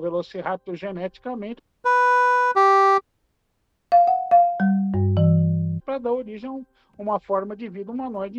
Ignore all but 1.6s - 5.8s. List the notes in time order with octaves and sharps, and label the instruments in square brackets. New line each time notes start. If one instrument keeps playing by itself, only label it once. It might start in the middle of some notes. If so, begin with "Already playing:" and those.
[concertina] B4
G4
[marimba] F5
F#5
F5
G3
G2
E3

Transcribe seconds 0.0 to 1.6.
o Velociraptor geneticamente